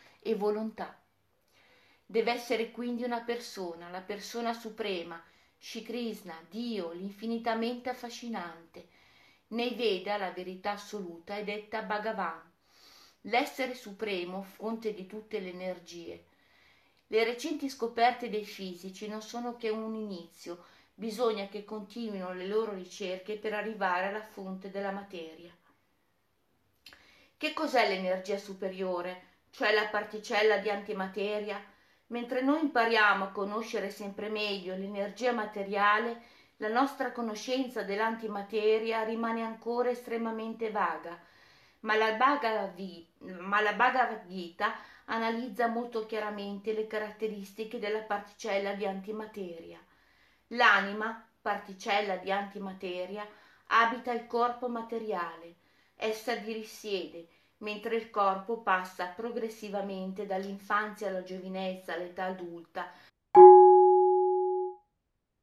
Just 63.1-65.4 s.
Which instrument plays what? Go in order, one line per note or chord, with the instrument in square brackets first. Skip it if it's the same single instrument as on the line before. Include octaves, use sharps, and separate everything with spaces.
[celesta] F#4 G#5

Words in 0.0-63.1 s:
e volontà. Deve essere quindi una persona, la persona suprema, Shri Krishna, Dio, l'infinitamente affascinante. Nei Veda la verità assoluta è detta Bhagavan, l'essere supremo, fonte di tutte le energie. Le recenti scoperte dei fisici non sono che un inizio, bisogna che continuino le loro ricerche per arrivare alla fonte della materia. Che cos'è l'energia superiore, cioè la particella di antimateria? Mentre noi impariamo a conoscere sempre meglio l'energia materiale, la nostra conoscenza dell'antimateria rimane ancora estremamente vaga, ma la Bhagavad Gita analizza molto chiaramente le caratteristiche della particella di antimateria. L'anima, particella di antimateria, abita il corpo materiale, essa vi risiede, mentre il corpo passa progressivamente dall'infanzia alla giovinezza all'età adulta,